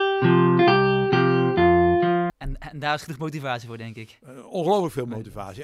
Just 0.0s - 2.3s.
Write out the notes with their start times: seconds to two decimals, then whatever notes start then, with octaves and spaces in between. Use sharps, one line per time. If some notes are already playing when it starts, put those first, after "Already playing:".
Already playing: G4
0.22 C3 F3
0.59 F4
0.67 C2 G4
1.12 C3 F3 G4
1.57 F2 F4
2.03 F3